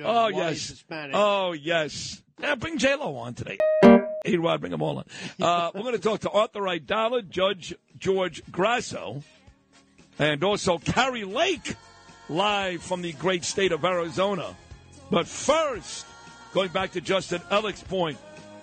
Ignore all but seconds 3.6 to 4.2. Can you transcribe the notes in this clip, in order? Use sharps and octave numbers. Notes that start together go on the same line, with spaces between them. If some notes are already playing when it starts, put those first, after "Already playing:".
Already playing: D#5
G3 A#3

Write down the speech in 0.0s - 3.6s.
of Oh, yes. Hispanic. Oh, yes. Yeah, bring J-Lo on today.